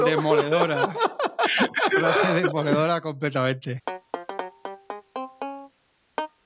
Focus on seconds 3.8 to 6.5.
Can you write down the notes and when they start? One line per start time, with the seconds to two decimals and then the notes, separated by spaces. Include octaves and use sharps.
3.87 F#3
4.14 F3
4.29 G3
4.39 F#3
4.65 G3
4.90 G#3
5.16 C4
5.42 C#4
6.18 D#4